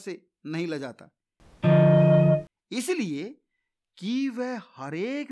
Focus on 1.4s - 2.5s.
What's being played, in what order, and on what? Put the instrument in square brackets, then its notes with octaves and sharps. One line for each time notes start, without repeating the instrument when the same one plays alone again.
[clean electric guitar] D3 F3 [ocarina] D#5